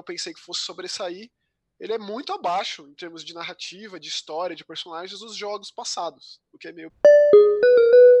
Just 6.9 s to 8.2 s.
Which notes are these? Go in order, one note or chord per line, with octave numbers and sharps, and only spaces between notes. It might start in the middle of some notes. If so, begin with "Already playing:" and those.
D5
G#4
B4
A#4
B4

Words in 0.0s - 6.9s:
eu pensei que fosse sobressair, ele é muito abaixo em termos de narrativa, de história, de personagens dos jogos passados, o que é meio